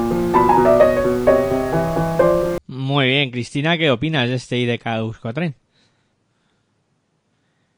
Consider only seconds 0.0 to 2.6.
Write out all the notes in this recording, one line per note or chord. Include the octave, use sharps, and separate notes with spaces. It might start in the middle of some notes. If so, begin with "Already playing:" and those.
Already playing: A#2
F3
B2 A5 B5
G#5 A#5
B2
D5 E5
B2 C#5 D#5
C#5
B2
C3 C#5 D#5
C3
E3
E3
F3 C5 D5
F3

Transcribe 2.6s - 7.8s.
Muy bien, Cristina, ¿qué opinas de este IDK Euskotren?